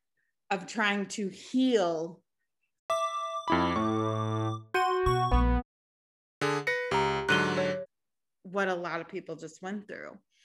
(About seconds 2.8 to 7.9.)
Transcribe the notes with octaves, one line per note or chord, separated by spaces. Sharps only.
E5 D6
F2 E4 B5
A2 C#6
F#4 C6 G6 C#7 D#7
B2 C#6
A#1 A3 B3
D3 G#4
B4 A#6 C#7
C#2 G4 A#5
G#2 D3 F#3 F#6 D#7 G7
C#5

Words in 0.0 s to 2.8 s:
of trying to heal